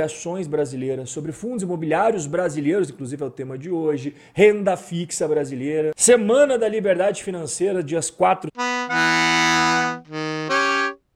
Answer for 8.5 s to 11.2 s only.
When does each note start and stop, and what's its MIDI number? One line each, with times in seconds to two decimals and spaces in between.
8.58 8.85 59
8.90 9.96 52
8.90 9.96 59
8.90 9.96 78
10.08 10.49 51
10.50 10.88 61
10.50 10.88 67
10.50 10.88 73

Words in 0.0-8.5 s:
ações brasileiras, sobre fundos imobiliários brasileiros, inclusive é o tema de hoje, renda fixa brasileira, Semana da Liberdade Financeira, dias 4,